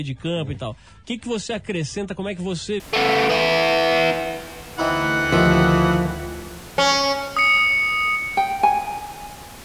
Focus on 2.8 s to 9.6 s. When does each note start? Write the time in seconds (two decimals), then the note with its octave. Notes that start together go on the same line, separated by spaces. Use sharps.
2.93 A3 B3
3.30 B3 E4
4.79 D2 E3 C4 D#4 E4 F#5
5.32 D#3 F3 G4 E5
6.78 C#4
7.37 D#6 C#7
8.37 G5
8.63 G#5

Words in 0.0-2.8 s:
de campo e tal. O que, que você acrescenta? Como é que você